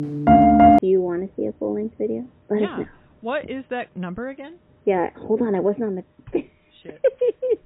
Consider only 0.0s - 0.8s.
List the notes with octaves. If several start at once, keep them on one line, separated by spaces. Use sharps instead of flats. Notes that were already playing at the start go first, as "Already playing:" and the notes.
Already playing: D3
D2 D3 F5
F5